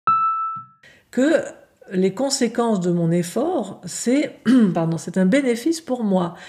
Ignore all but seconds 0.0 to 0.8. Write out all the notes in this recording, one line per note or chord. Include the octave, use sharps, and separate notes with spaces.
E6